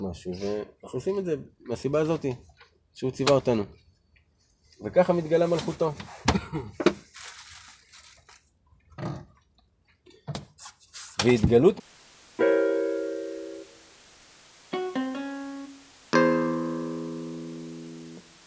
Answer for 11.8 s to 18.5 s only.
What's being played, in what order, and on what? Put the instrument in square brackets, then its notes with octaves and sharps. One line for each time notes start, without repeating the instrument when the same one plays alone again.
[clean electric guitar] E4 G4 A#4 C5 C#5
[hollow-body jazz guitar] F#4
C4
C#4
[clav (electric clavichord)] E2 C5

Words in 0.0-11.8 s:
משהו, ואנחנו עושים את זה מהסיבה הזאתי, שהוא ציווה אותנו. וככה מתגלה מלכותו. והתגלות